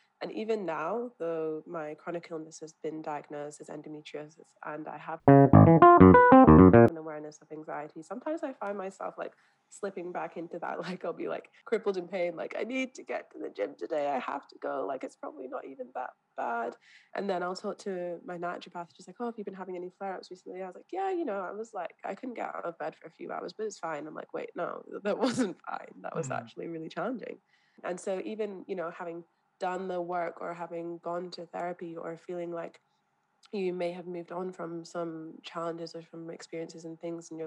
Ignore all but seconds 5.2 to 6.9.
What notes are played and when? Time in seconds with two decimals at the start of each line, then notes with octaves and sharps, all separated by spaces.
5.28 C#3
5.53 G#1
5.67 E3
5.82 F4
6.00 F#2
6.14 B4
6.32 C4
6.47 D#2
6.59 F#2
6.73 A#2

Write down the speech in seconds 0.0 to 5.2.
And even now though my chronic illness has been diagnosed as endometriosis and i have